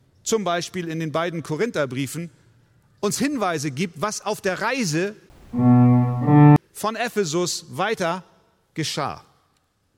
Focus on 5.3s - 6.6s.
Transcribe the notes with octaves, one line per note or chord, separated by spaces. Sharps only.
B2
D3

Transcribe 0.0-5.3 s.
zum Beispiel in den beiden Korintherbriefen, uns Hinweise gibt, was auf der Reise